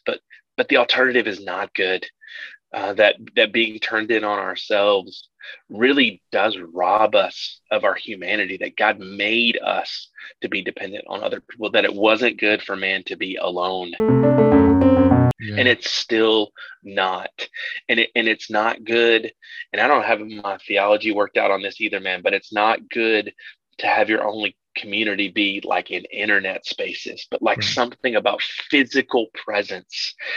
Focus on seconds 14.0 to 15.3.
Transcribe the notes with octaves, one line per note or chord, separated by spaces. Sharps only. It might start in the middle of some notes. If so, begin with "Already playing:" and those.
Already playing: A3
C3
D4
A3
F#2
F#2
C4
F#2
B2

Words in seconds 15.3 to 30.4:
Yeah. And it's still not. And it and it's not good and i don't have my theology worked out on this either man but it's not good to have your only community be like in internet spaces but like Right. something about physical presence